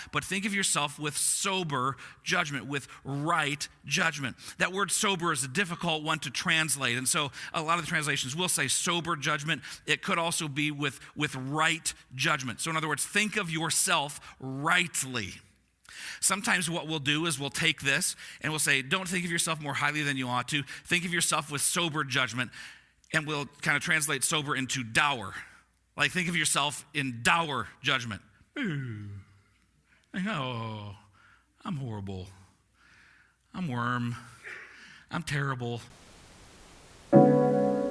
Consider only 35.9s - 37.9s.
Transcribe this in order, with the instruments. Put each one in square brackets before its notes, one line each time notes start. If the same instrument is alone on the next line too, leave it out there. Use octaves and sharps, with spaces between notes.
[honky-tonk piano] D3 G#3 B3 C#4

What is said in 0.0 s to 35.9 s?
but think of yourself with sober judgment, with right judgment. That word sober is a difficult one to translate. And so a lot of the translations will say sober judgment. It could also be with, with right judgment. So, in other words, think of yourself rightly. Sometimes what we'll do is we'll take this and we'll say, don't think of yourself more highly than you ought to. Think of yourself with sober judgment. And we'll kind of translate sober into dour. Like, think of yourself in dour judgment. Ooh. oh, I'm horrible. I'm worm. I'm terrible,